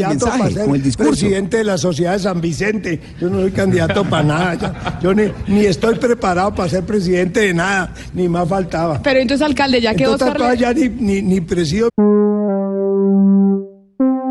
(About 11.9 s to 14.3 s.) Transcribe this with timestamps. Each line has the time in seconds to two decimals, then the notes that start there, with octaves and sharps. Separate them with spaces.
11.98 G#3
12.48 G3
14.00 C4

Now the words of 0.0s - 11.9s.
el mensaje, con el discurso. presidente de la sociedad de San Vicente. Yo no soy candidato para nada. ya. Yo ni, ni estoy preparado para ser presidente de nada, ni más faltaba. Pero entonces, alcalde, ya que Entonces, Oscar... le- ya ni, ni, ni presido